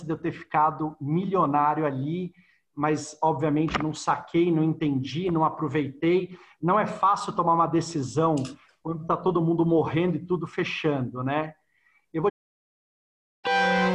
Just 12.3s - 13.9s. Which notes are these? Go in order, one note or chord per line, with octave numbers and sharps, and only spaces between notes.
F#3 B4 C5 G5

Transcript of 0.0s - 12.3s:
de eu ter ficado milionário ali, mas obviamente não saquei, não entendi, não aproveitei. Não é fácil tomar uma decisão quando está todo mundo morrendo e tudo fechando, né? Eu vou